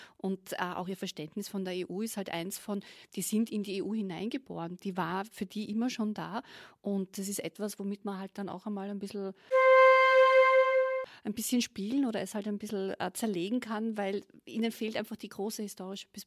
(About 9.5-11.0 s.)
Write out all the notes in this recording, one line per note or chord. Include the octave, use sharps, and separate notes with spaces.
C5